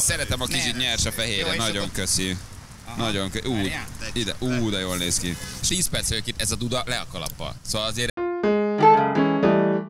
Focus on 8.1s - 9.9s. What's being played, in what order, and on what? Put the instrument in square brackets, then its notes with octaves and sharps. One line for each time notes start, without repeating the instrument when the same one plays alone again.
[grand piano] F4
G#3
[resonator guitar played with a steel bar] D#3 G4 A4
F#2 C#3
[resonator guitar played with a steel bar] E3 [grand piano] G#3 C#4
[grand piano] E3 G3 A3 [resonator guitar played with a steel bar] D#5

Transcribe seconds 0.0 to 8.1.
szeretem a kicsit nyers a és nagyon köszi. Nagyon, kö- ú, ide, ú, de jól néz ki. És 10 perc vagyok itt, ez a duda le a kalappal. Szóval azért